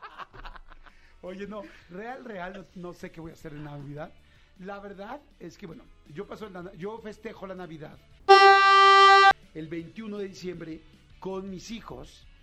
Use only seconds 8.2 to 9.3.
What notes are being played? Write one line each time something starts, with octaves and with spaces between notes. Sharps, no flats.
G4